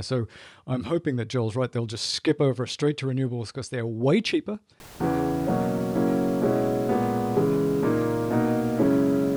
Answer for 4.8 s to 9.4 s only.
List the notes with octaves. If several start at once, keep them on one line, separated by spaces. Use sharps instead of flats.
E2 C#3 E3
B2 F#3 A#3 C#4
C#3 F#3 A#3 C#4 E4
B2 G#3 C#4 E4
A#2 G#3 B3
C#3 E3 G#3
A#2 A#3 D#4
B2 A#3 D#4
F#2 C#3 G#3 C#4 E4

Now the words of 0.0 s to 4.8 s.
So I'm hoping that Joel's right. They'll just skip over straight to renewables because they're way cheaper,